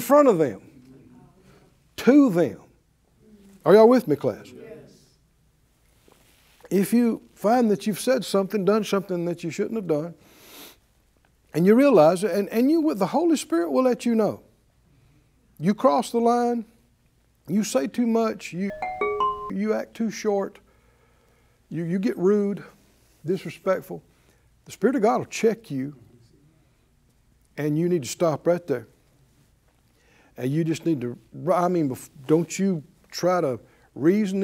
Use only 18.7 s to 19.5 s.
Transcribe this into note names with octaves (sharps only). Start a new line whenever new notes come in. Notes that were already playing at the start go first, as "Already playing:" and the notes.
Already playing: D#5
F#5
G#4
C6